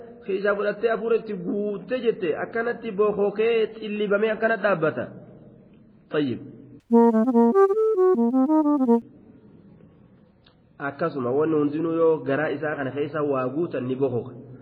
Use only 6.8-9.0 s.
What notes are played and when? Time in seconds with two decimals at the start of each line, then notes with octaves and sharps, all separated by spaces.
6.91 A#3
7.12 A3
7.25 C4
7.33 A#3
7.53 G4
7.69 G4
7.75 A4
7.96 F#4
8.16 A#3
8.32 C4
8.47 D#4
8.63 D4
8.78 C4
8.87 A#3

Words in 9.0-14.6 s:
akkasuma wanni hundinuu yoo garaa isaa kana keessa waa guutan ni bokoka